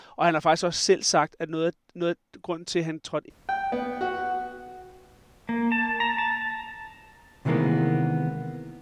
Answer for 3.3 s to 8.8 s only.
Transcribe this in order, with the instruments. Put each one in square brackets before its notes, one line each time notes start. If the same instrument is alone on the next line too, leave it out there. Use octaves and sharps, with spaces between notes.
[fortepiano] G5
B3
F#4
[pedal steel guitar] A#3
A5
A#5
A5
[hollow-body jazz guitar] C3 D#3 E3 G#3 A#3 B3